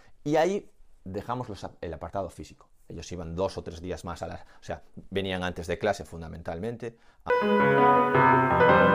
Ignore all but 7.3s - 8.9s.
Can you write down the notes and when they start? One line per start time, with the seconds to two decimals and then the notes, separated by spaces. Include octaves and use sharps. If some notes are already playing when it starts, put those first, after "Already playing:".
Already playing: B4
7.41 G#3
7.60 C#3
7.78 B3
7.96 B3
8.14 C3
8.33 C3
8.50 F2
8.60 B4
8.69 G3 C5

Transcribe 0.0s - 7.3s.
Y ahí dejamos el apartado físico. Ellos iban dos o tres días más a las... O sea, venían antes de clase fundamentalmente,